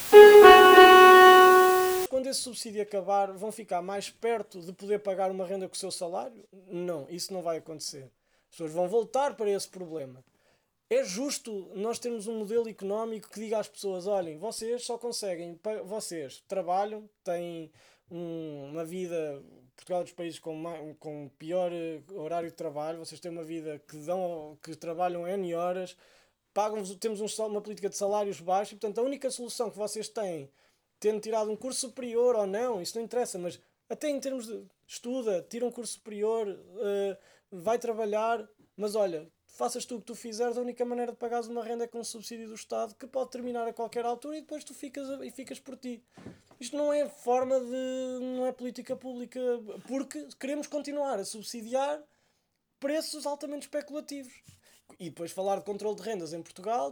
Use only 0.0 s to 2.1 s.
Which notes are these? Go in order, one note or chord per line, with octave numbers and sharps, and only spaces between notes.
G#4
F#4
F#4